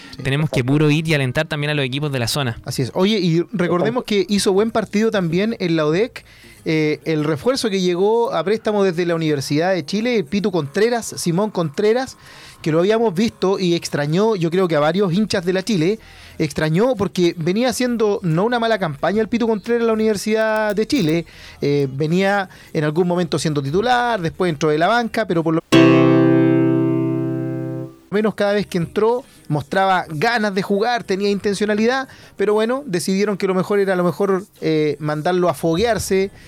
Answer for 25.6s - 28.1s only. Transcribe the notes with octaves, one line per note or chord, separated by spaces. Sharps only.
C3 E3 C#6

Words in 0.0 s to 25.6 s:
tenemos que puro ir y alentar también a los equipos de la zona. Así es. Oye, y recordemos que hizo buen partido también en la ODEC eh, el refuerzo que llegó a préstamo desde la Universidad de Chile, Pitu Contreras, Simón Contreras, que lo habíamos visto y extrañó, yo creo que a varios hinchas de la Chile, extrañó porque venía haciendo no una mala campaña el Pito Contreras en la Universidad de Chile, eh, venía en algún momento siendo titular, después entró de la banca, pero por lo